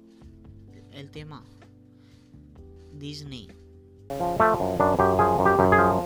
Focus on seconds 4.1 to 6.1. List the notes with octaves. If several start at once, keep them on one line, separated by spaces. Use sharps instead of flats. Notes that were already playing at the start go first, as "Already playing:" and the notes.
Already playing: C#3
F3
F3 A3
F#2
F#2 D4
F#2 G4
F3 G#4
F#2
G4
F#2
G#4
F3